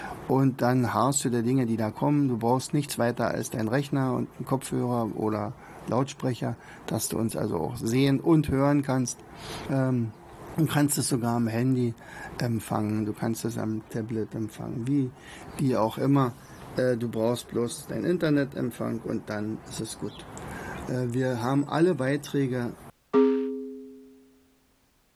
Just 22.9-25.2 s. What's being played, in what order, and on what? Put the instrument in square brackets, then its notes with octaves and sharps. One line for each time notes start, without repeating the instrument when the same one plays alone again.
[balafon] C4 G#4 D6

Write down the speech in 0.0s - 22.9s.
und dann harrst du der Dinge, die da kommen. Du brauchst nichts weiter als dein Rechner und einen Kopfhörer oder Lautsprecher, dass du uns also auch sehen und hören kannst. Ähm, du kannst es sogar am Handy empfangen, du kannst es am Tablet empfangen, wie, wie auch immer. Äh, du brauchst bloß dein Internetempfang und dann ist es gut. Äh, wir haben alle Beiträge